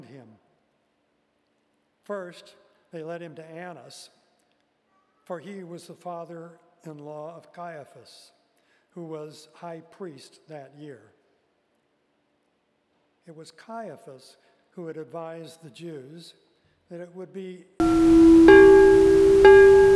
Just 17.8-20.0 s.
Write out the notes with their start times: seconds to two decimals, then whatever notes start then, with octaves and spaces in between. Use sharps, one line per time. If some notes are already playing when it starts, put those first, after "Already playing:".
Already playing: E4
18.48 G4
19.45 G4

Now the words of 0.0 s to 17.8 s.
him. First, they led him to Annas, for he was the father in law of Caiaphas, who was high priest that year. It was Caiaphas who had advised the Jews that it would be